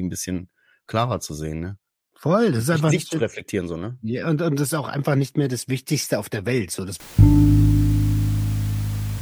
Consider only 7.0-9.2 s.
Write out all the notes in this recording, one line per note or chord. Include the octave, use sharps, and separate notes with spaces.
G#1 D4